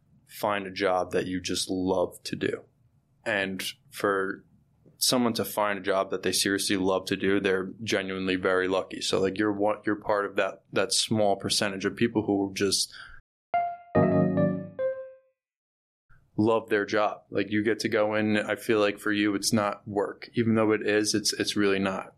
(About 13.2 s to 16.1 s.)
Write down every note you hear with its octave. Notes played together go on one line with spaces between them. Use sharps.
F5
G#2 D#3 F#3 A#3 C#4 D#5
E5
D#5
D5
C5